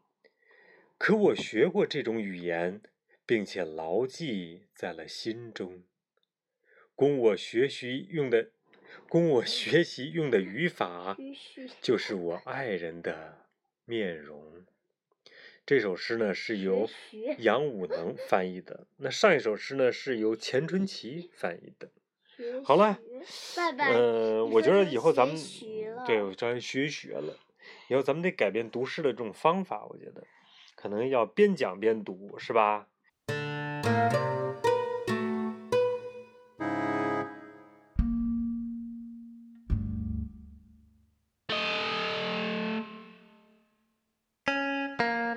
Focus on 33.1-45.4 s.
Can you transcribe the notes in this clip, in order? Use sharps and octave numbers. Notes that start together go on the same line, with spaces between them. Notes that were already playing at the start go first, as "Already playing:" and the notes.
D3
A2 A#3
C3 D5
A#4 B4
A3 F#4
B4
G#2 C#3 D#4 E4 G#4
A#3
D2 G2
A3 D#5
C#4
A#3